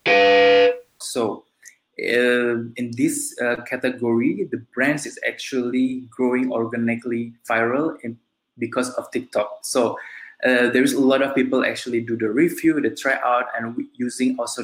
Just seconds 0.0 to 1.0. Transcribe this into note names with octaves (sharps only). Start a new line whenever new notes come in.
B4 F5